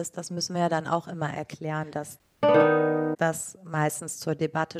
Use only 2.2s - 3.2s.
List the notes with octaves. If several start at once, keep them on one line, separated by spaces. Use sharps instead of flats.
D4
B3
D#3
D#4